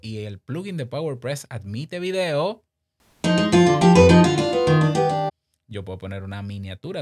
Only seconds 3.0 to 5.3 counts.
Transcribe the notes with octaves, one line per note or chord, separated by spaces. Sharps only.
F3 D#4
G#3
F3 F4
D3
F3 G4
F2 B4
F3 D#4
D3 F4
D4 F4
B3
D#3
D4
B3 G4
D4